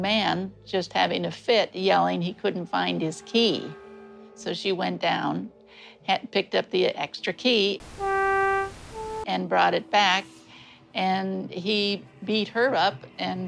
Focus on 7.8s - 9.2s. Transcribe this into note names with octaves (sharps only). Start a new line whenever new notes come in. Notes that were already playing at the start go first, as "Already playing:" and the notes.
G4
A4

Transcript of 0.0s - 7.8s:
man just having a fit, yelling he couldn't find his key. So she went down, had, picked up the extra key,